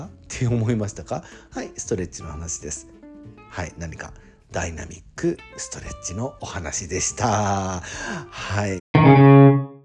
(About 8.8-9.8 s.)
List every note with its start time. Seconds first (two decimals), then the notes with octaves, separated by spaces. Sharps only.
8.95 D#3
9.05 C#3
9.15 C#3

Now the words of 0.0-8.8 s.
って思いましたか？はいストレッチの話です。はい何か。ダイナミックストレッチのお話でした。はい。